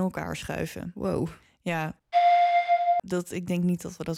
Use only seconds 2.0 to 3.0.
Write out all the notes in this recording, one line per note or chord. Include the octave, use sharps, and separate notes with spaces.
F5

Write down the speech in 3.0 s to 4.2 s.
dat, ik denk niet dat we dat